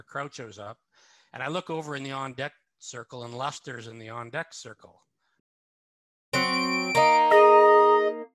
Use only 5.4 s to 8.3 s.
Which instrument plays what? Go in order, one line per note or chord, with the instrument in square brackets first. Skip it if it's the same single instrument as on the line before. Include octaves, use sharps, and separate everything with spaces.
[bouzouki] F#3 C4 [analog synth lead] D7
[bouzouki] A#3 D#4 [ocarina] A#5
[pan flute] G#4 [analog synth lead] D#5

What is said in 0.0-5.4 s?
Croucho's up. And I look over in the on deck circle, and Lester's in the on deck circle.